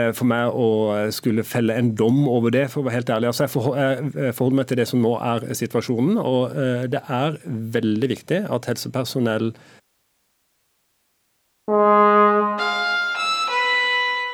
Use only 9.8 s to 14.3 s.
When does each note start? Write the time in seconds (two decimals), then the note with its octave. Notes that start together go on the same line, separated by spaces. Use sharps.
11.69 G#3
12.58 F5
13.16 E6
13.50 B4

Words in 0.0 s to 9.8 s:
for meg å skulle felle en dom over det, for å være helt ærlig. Altså, jeg forholder meg til det som nå er situasjonen. og Det er veldig viktig at helsepersonell